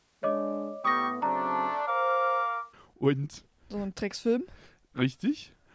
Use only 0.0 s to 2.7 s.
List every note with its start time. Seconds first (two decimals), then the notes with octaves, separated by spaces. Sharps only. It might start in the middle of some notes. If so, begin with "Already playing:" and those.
0.23 G#3 D4 C#5 D#5 D6
0.85 A2 G3 B3 G4 C#6 D#6 A#6
1.22 C#3 F#3 A3 C4 D4 A#5
1.88 A#4 C5 F5 D6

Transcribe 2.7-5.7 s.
und so ein Drecksfilm. richtig.